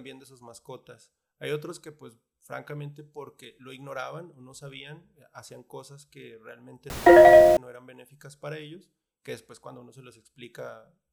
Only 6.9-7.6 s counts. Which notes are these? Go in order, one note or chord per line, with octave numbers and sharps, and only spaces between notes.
F4 C5 F5
D#5
F5
D#5